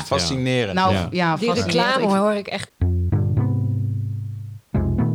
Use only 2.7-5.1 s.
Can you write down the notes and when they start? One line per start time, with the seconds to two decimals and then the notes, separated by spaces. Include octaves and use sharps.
2.81 F2
3.12 G2 A#2 D3
3.37 G#2 C3 B3
4.74 B1 F2 C3 G#3
4.98 A#2 D#3 A3 B3